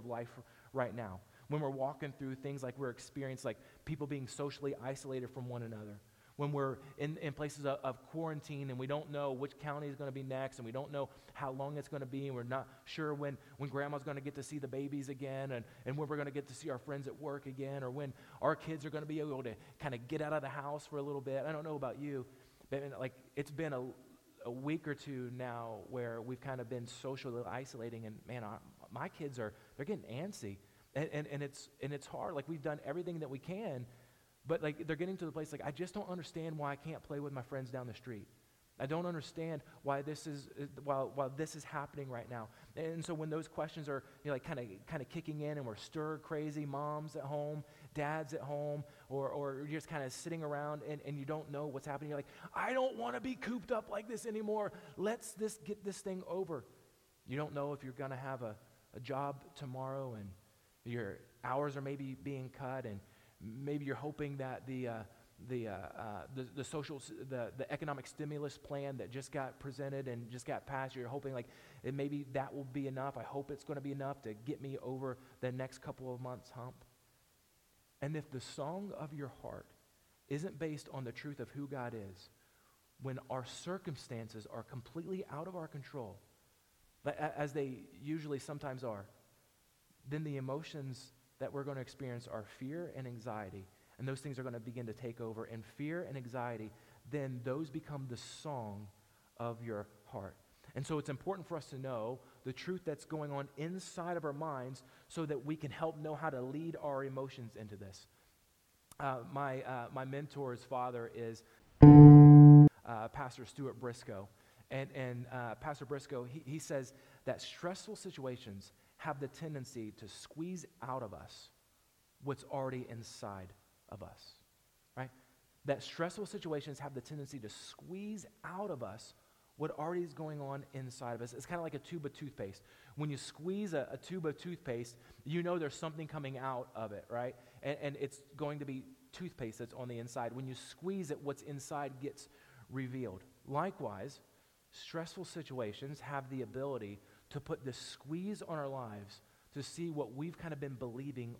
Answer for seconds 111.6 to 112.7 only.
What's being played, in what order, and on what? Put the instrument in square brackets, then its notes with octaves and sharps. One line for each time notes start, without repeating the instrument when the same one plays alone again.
[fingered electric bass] D3